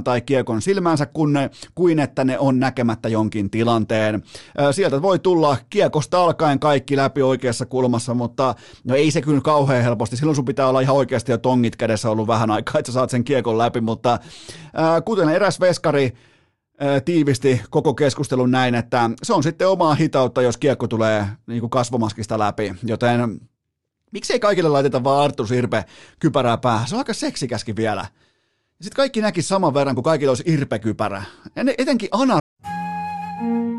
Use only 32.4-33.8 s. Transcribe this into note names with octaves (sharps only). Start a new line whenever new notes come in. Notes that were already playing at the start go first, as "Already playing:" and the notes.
F2 G#5
A#3